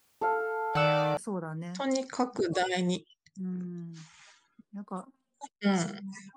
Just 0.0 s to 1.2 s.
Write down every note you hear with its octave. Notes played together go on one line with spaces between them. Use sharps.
A4 F5
D#3 D5 F#5 E6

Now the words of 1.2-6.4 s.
そうだね。とにかく第二。うん。なんか、うん。